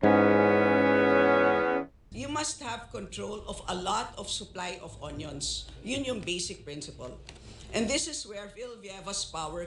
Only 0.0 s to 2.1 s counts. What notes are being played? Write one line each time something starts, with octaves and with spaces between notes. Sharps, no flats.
E2 G#2 B3 C#4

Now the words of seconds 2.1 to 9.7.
you must have control of a lot of supply of onions. Yun yung basic principle. And this is where Phil Vieva's power